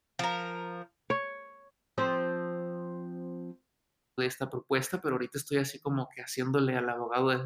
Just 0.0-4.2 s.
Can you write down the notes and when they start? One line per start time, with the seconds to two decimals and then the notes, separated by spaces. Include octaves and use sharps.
0.19 F3 A#4
1.10 C#5
1.98 F3 C4 C5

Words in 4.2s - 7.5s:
de esta propuesta, pero ahorita estoy así como que haciéndole al abogado del